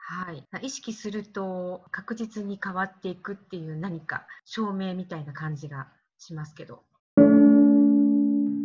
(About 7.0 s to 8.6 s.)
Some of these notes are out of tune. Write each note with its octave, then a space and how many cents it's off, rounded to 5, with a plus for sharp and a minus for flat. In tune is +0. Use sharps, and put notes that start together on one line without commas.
A3 -15 D4 -45